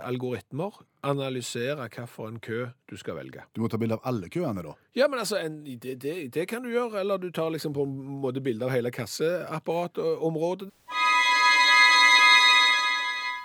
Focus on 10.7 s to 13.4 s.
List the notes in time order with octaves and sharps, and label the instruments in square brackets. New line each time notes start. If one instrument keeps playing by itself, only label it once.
[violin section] B5 D#6 G#6 B6 C7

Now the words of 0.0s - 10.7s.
algoritmer analysere hvilken kø du skal velge. Du må ta bilde av alle køene, da. Ja, men altså, en, det, det, det kan du gjøre, eller du tar liksom på en måte bilder av hele kasseapparatområdet